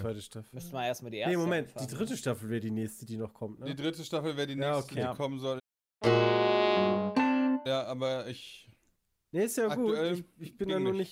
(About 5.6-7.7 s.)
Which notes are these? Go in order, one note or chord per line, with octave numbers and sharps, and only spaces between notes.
A#2 G#3 D#4 F#4
G2
C4 D4 A5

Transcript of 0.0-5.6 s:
Zweite Staffel. Müssen wir erstmal die erste Nee, Moment, anfangen. die dritte Staffel wäre die nächste, die noch kommt, ne? Die dritte Staffel wäre die Ja, nächste, okay. die Ja. kommen soll.